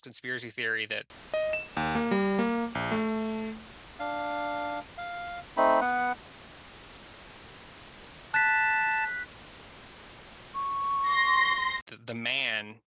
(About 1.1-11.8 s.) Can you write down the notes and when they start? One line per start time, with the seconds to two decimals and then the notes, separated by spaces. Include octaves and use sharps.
1.34 D#5
1.53 E7
1.77 D#2
1.95 A#3
2.11 G3
2.39 A#3
2.75 A#1
2.92 A3
4.00 D4 F5
4.98 F5
5.57 A3 C4 D#4 B5
5.81 B3 B4 F#5
8.34 A5 F#6 B6
10.54 C#6
11.08 C6 A#6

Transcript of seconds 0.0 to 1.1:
conspiracy theory that